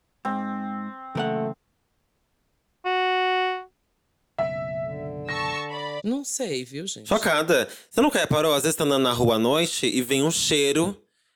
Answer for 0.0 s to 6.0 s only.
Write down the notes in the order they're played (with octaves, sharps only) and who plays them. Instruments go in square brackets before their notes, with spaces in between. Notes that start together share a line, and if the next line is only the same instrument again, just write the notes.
[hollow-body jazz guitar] G#2 [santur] C4
[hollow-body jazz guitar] A#2 A#4 F#5 [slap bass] C#3 E3 F#3 [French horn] A3
[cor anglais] F#4
[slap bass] F#1 B1 C#3 [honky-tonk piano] E5
[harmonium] D3
[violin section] A5 C#6 E6 [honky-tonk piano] A#6
[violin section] D5 B5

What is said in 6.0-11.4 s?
Não sei, viu, gente? Chocada. Você nunca reparou? Às vezes tá andando na rua à noite e vem um cheiro.